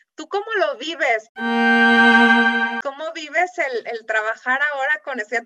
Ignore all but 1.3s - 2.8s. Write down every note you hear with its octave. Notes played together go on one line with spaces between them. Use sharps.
A#3 G5